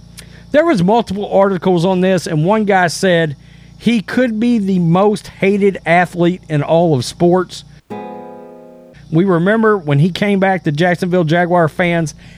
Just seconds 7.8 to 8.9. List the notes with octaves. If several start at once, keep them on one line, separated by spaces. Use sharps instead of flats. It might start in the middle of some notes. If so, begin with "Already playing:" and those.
F3 G#3 B3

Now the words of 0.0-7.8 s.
There was multiple articles on this, and one guy said he could be the most hated athlete in all of sports.